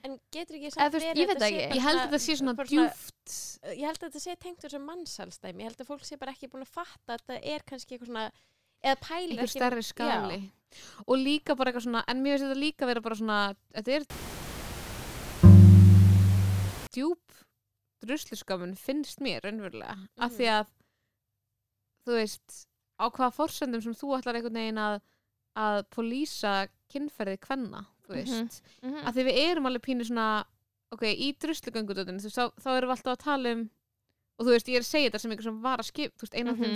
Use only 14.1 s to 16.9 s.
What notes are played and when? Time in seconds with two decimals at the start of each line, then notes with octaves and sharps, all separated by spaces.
15.43 G2 F3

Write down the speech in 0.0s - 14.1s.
en getur ekki þú veist, ég veit það ekki. ég held að þetta sé svona djúft ég held að þetta sé tengt þessu mannsalstæmi ég held að fólk sé bara ekki búin að fatta að þetta er kannski eitthvað svona ekki stærri skali og líka bara eitthvað svona en mér finnst þetta líka vera bara svona þetta er